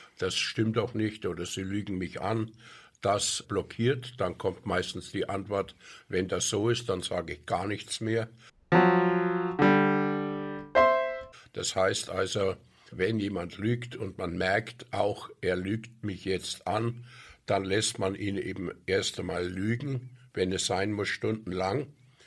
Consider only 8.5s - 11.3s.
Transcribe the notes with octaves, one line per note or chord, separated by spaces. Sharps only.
F3 F#3
D3 G3
C5 E5 C6